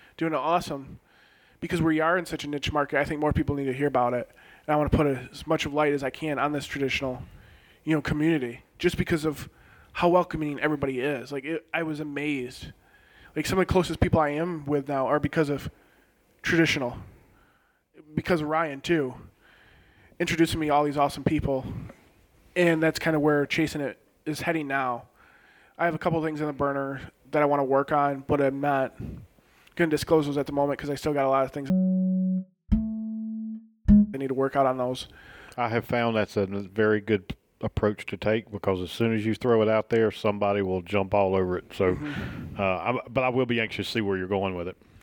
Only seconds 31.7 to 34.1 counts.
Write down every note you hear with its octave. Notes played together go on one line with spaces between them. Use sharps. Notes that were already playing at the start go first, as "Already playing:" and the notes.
Already playing: F#3
A3
G#3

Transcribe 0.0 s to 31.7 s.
doing it awesome. Because we are in such a niche market, I think more people need to hear about it. And I want to put as much of light as I can on this traditional, you know, community, just because of how welcoming everybody is. Like it, I was amazed. Like some of the closest people I am with now are because of traditional, because of Ryan too, introducing me all these awesome people, and that's kind of where chasing it is heading now. I have a couple things in the burner that I want to work on, but I'm not going to disclose those at the moment because I still got a lot of things